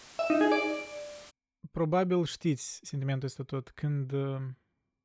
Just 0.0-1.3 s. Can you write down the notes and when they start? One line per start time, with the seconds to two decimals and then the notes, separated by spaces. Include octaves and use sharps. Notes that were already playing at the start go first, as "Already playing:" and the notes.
0.19 E5
0.30 D#4
0.41 G#4
0.52 D5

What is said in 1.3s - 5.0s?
Probabil știți sentimentul ăsta tot, când uh,